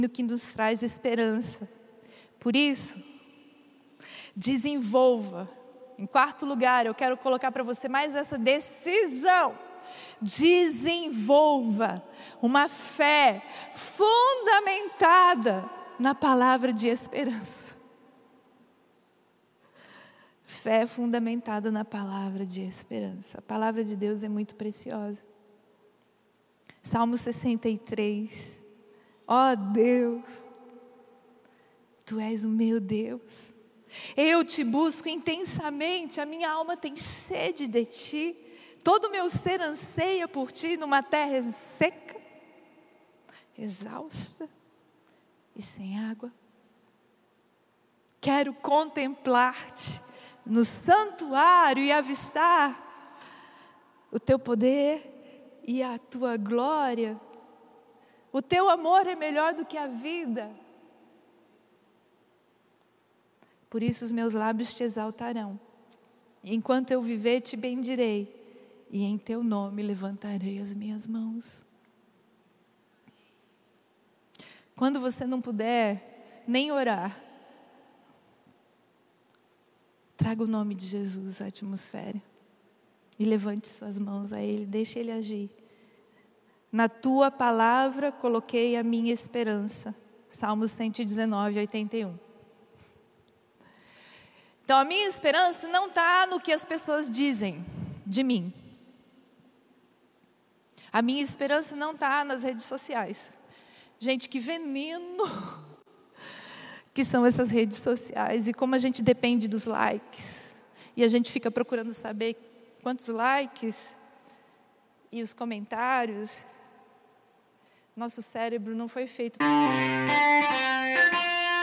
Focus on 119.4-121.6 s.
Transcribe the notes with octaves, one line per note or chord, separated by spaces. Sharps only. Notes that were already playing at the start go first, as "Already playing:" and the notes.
Already playing: D3
C3
D4
D4
C4
F4
F4